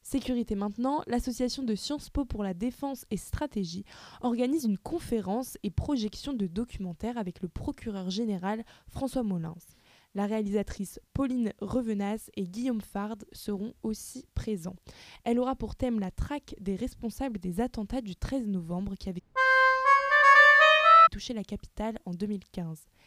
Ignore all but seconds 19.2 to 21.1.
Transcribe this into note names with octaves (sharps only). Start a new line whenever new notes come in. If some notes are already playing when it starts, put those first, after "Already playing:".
C5
C#5
D5
C#5
D5
D#5
E5